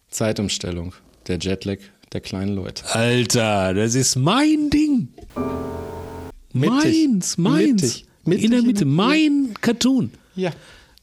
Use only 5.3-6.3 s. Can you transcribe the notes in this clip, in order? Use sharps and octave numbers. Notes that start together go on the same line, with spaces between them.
F1 E2 C3 D6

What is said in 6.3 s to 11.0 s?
Mittig. Meins, meins. Mittig. Mittig in der Mitte, mein Cartoon. Ja.